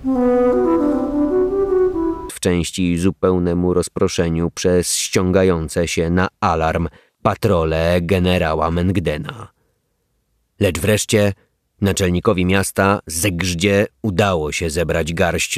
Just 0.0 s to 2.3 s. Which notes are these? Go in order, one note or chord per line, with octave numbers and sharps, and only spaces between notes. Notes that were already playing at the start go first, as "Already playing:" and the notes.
C4
B3
F#4
E4
D4
C4
D4
F#4
G4
F#4
E4